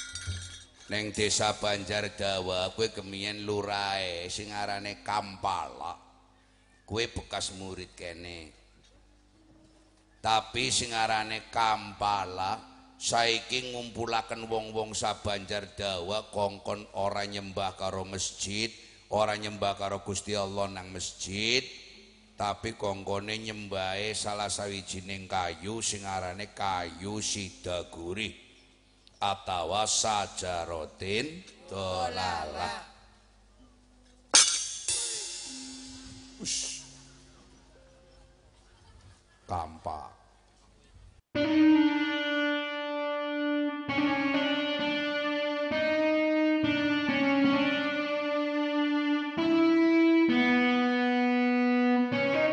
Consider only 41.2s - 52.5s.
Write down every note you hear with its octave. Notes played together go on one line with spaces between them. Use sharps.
D4
D#4
D4
C#4
D4
C#4
D4
D4
D#4
D4
C#4
C#4
D4
E4
B3
C#4
D#4